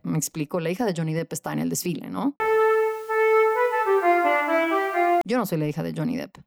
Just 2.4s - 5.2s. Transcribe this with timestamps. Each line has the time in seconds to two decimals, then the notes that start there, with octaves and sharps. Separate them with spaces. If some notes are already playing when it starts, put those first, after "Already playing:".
Already playing: A4
3.09 A4
3.54 B4
3.71 A4
3.85 G4
4.01 F4
4.24 D4
4.47 E4
4.70 G4
4.93 F4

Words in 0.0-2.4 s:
Me explico, la hija de Johnny Depp está en el desfile, ¿no?